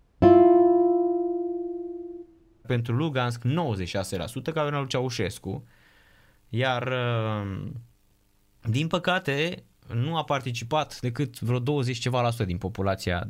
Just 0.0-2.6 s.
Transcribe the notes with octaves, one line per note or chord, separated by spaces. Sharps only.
E4 F4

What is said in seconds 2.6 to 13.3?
pentru Lugansk 96%, ca venea lui Ceaușescu, iar uh, din păcate nu a participat decât vreo 20 ceva la sută din populația